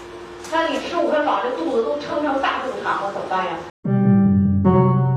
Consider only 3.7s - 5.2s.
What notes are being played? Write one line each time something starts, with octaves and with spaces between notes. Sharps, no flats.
B2 G3
A2
F#2
F#2
C3 F#3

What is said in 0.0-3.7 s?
那你吃五分饱，这肚子都撑成大肚肠了，怎么办呀？